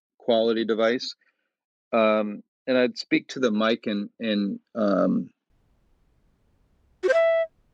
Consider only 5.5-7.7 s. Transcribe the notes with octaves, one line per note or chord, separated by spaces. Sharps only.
F#4
C5
E5